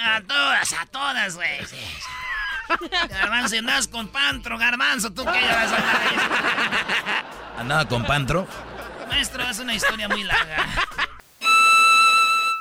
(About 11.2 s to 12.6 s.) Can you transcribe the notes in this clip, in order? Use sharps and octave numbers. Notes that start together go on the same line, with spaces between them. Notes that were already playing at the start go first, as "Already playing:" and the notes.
E6